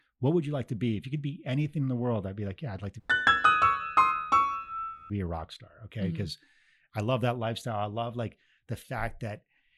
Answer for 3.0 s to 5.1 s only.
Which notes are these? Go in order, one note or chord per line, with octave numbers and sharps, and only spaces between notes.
F#6 A6
E6 G#6
D#6 F#6
C#6 E6
C6 D#6
C#6 E6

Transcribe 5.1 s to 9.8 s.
be a rock star." Okay, Mhm. because I love that lifestyle. I love like the fact that